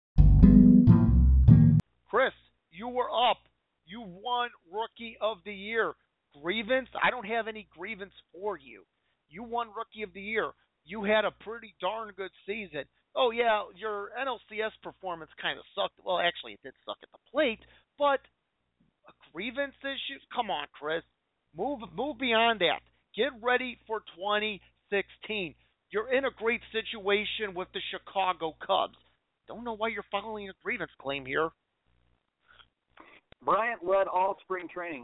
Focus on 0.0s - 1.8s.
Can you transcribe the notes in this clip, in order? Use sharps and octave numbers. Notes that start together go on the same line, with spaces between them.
G1 D2
F3 G3 G#3 B3
A2 F3 A#3
C2
A2 D#3 F3 A#3